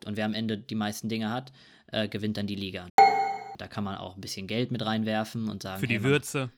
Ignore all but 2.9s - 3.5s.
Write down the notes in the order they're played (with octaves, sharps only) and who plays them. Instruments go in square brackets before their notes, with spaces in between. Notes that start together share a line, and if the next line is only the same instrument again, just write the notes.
[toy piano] G5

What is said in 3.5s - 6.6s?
Da kann man auch ein bisschen Geld mit reinwerfen und sagen, Für die hey, Würze.